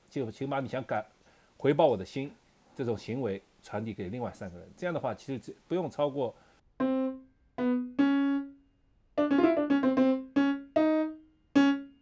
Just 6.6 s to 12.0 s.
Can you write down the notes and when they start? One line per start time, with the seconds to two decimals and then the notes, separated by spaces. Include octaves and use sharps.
6.80 C4
7.58 B3
7.99 C#4
9.18 D4
9.31 C#4
9.38 F4
9.43 E4
9.57 D4
9.70 C#4
9.83 C4
9.97 C4
10.36 C#4
10.76 D#4
11.56 C#4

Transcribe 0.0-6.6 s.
就请把你想感回报我的心这种行为传递给另外三个人。这样的话，其实这不用超过